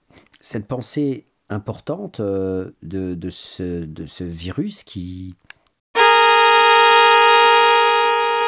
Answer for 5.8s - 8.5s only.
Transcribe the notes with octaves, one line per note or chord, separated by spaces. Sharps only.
G#4 A#4